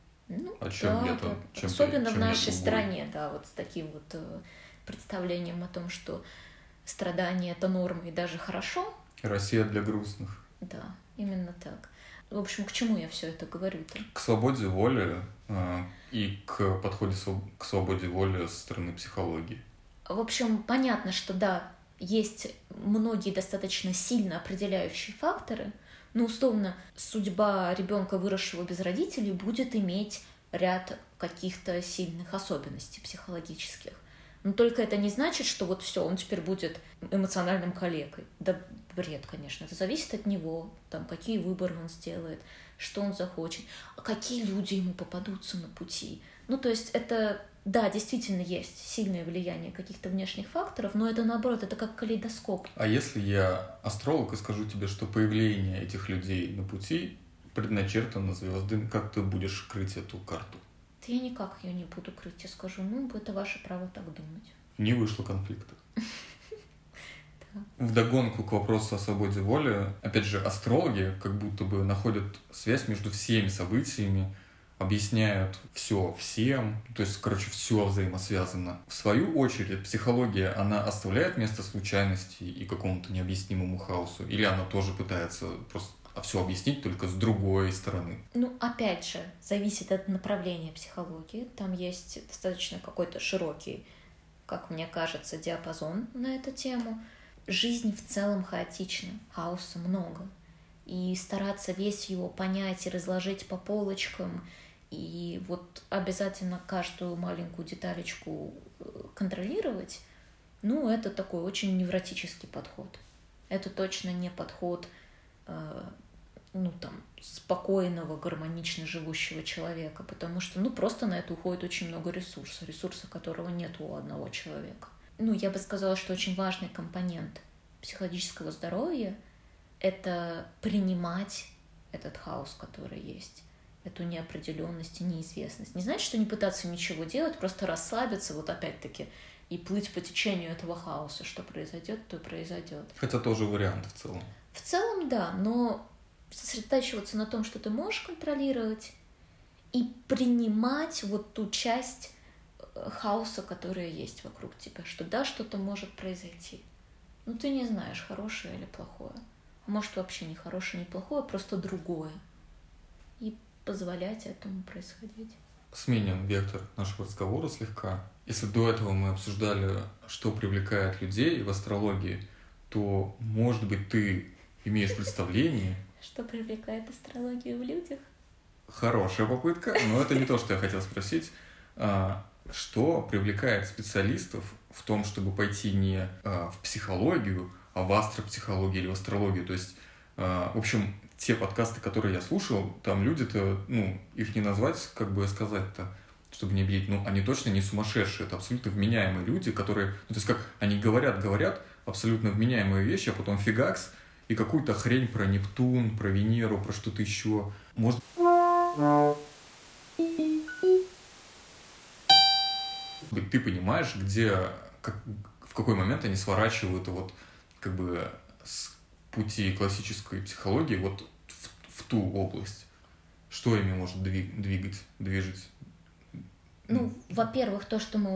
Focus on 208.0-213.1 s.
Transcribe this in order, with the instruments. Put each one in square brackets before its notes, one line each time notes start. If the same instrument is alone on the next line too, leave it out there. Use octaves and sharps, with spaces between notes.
[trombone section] F4
D3
[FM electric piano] E4
D#4
F#6
F#4
[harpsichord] G5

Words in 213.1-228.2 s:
быть, ты понимаешь, где, как, в какой момент они сворачивают вот как бы с пути классической психологии вот в, в ту область. Что ими может двигать, движить? Ну, во-первых, то, что мы